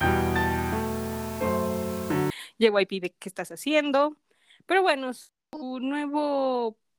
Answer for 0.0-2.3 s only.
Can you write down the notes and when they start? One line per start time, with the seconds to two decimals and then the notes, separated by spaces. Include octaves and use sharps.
0.01 E2 B2 G3 G5 G6
0.36 A5 A6
0.71 B2 A3
1.41 F#2 F#3 A3 C5 C6
2.10 D3 F#3